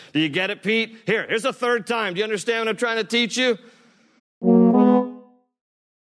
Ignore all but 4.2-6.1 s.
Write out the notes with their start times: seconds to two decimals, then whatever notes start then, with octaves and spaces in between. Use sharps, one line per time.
4.42 F#3 A#3
4.72 G#3 B3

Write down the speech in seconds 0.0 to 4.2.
Do you get it, Pete? Here, here's a third time. Do you understand what I'm trying to teach you?